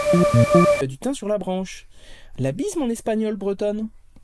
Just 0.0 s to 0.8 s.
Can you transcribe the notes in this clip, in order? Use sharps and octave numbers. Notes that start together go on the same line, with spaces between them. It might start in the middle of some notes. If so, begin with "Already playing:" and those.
Already playing: D5
F3
A#2
F3